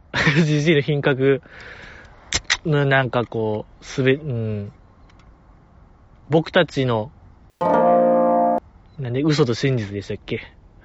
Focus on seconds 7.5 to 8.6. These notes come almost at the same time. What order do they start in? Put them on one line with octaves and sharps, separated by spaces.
F3 D#4 D4 A#3